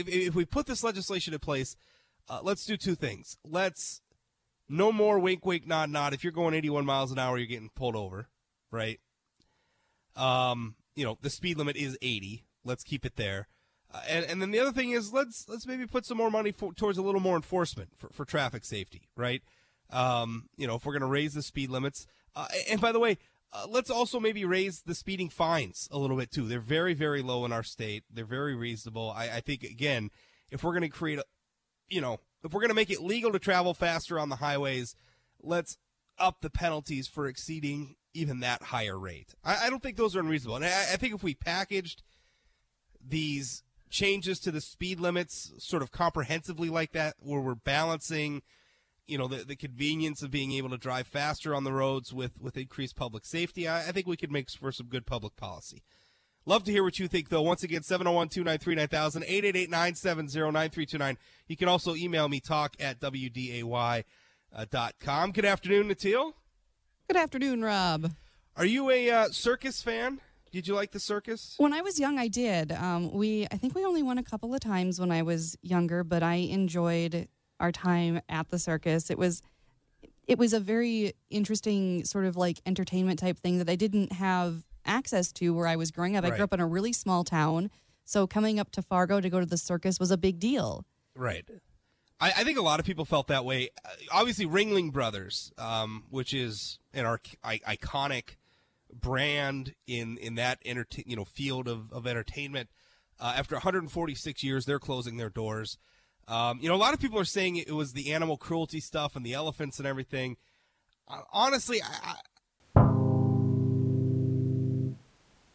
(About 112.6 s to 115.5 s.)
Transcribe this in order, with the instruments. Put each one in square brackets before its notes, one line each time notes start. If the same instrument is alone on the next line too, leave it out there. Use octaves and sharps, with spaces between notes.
[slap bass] G#2 C3 E3 G#3